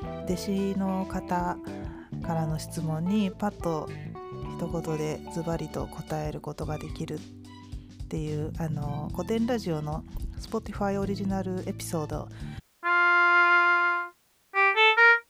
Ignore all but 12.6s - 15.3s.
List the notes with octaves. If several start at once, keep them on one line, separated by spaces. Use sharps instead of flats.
F4
G4
A4
A#4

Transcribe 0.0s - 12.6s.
弟子の方からの質問にパッと一言でズバリと答えることができるっていうあの古典ラジオの Spotify オリジナルエピソード